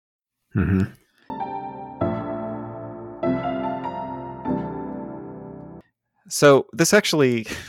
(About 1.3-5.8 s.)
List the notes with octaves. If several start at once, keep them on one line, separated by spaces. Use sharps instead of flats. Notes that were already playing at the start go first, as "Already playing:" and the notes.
Already playing: D2 C3 G3 A5 A#5
G5
A#1 A2 F3 E5
C2 C3 F3 E5
F5
A5
A#5
D2 C3 E3 G3 A5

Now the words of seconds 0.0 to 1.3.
Mm-hmm.